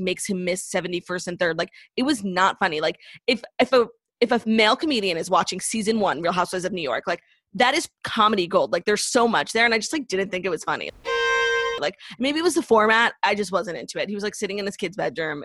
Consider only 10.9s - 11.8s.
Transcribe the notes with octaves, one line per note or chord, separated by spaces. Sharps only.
A#4 C5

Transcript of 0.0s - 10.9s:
makes him miss 71st and 3rd. Like it was not funny. Like if if a if a male comedian is watching season 1 Real Housewives of New York, like that is comedy gold. Like there's so much there and I just like didn't think it was funny.